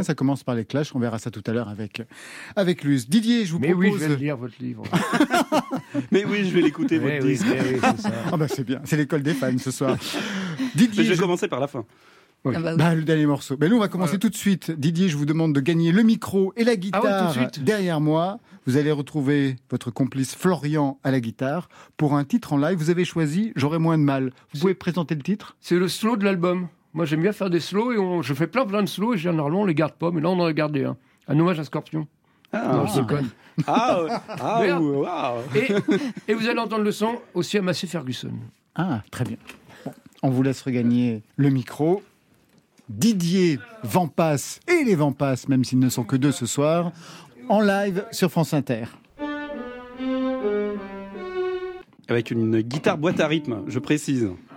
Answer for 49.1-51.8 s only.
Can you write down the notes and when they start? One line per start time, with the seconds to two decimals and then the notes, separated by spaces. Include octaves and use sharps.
49.21 D4
49.55 B3
49.96 C4
50.39 G#3
50.77 G3
51.15 F#4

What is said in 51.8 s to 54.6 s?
Avec une guitare boîte à rythme, je précise.